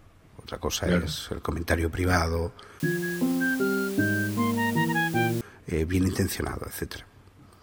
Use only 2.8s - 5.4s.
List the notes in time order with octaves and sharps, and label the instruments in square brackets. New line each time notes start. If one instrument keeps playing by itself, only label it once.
[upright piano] F3 [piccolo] G#6
[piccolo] G#6
[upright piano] C4
[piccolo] G6
[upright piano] G3 [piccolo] F6
[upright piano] G#2 [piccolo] G6
[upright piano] A#3 [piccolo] C6
[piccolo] A#5
[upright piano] E3 [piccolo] A#5
[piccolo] A#5
G#5
[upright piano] A#2 [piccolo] G5